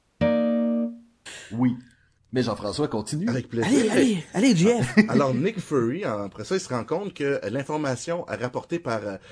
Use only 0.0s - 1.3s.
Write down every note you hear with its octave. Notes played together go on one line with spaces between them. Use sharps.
A#3 D#4 D5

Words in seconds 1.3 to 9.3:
Oui. Mais Jean-François continue. Avec plaisir. Allez, allez, allez, Jeff! Alors Nick Fury, après ça, il se rend compte que l'information rapportée par euh,